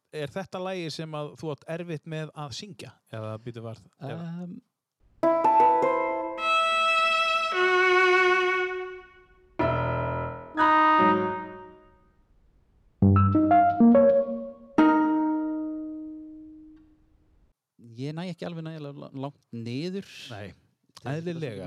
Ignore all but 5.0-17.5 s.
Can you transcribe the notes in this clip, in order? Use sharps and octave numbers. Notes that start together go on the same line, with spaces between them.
E4
A5
B4
C5
E5
F#4
E1 E5
D#4 B5 F#6 G#6
G#2 F#3
G2
E6
D#4
F5
A#3
C#5
D#4 A#4